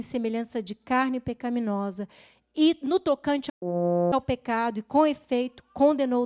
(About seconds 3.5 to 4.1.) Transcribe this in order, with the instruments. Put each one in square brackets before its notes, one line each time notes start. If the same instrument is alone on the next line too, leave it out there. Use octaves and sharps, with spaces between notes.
[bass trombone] F3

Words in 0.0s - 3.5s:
em semelhança de carne pecaminosa. E no tocante